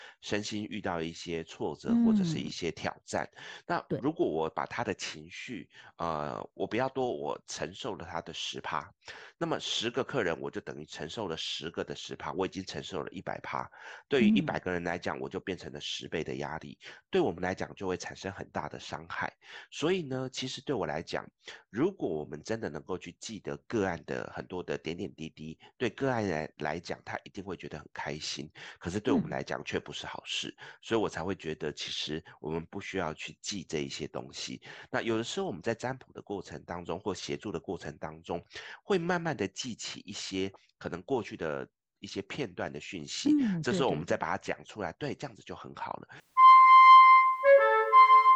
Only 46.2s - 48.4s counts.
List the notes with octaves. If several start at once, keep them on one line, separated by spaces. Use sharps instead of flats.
C6
C#5
A4
C6